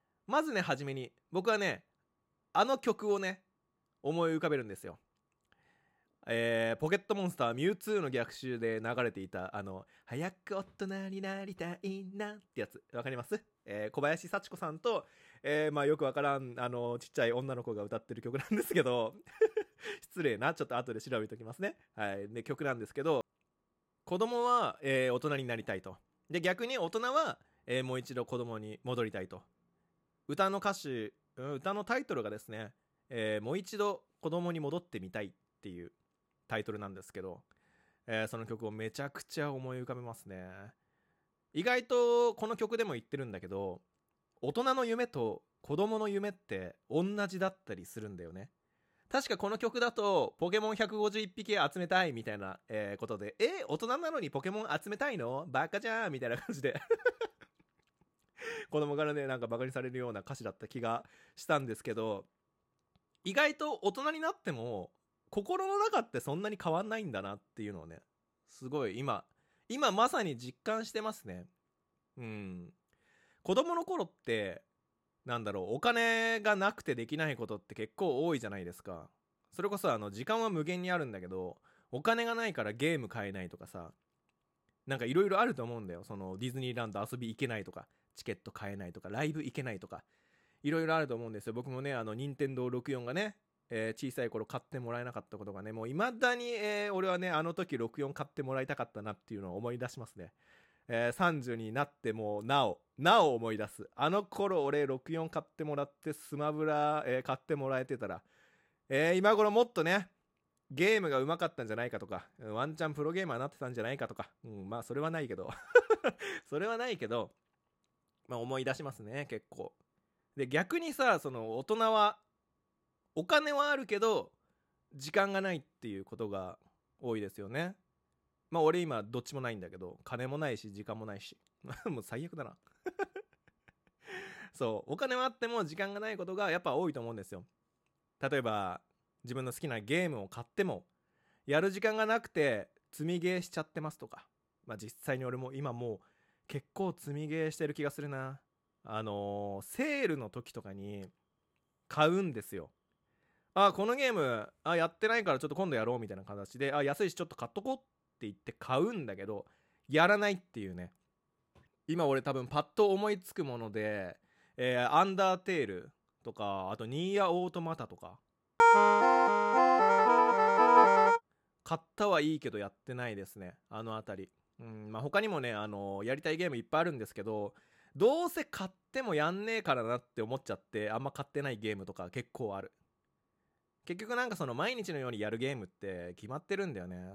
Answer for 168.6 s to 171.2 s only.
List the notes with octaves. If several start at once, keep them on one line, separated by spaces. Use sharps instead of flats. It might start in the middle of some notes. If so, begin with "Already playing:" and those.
Already playing: A#4
G#3
C4 F4
G#3
C4 F4
G3 A4
A#4
A4
B3 E4 A#4
A4
G3 A#4
A4
A#4
B3 E4 A4
A#4
A4
G3 A#4
A4
A#4